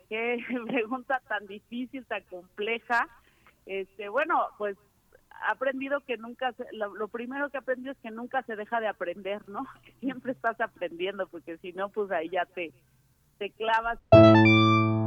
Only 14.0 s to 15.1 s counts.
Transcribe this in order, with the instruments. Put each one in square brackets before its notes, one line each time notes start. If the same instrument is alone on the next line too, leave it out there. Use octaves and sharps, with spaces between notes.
[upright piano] A2 [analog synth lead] E5
[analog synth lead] E5
A5
D6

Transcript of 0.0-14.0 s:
qué pregunta tan difícil, tan compleja. Este, bueno, pues aprendido que nunca, se- lo, primero que aprendí es que nunca se deja de aprender, ¿no? Que siempre estás aprendiendo, porque si no, pues ahí ya te, te clavas